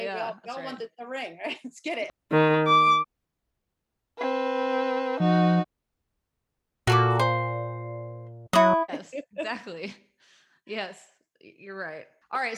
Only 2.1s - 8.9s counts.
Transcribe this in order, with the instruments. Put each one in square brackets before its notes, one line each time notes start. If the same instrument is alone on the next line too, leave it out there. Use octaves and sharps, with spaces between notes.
[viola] D#3
D6
[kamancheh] C4 B4
[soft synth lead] F3 [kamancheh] D#4 F#4
[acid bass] A#2 [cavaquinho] F#4 A4 D6
[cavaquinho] C5
[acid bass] F#3 [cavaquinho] E4 D#6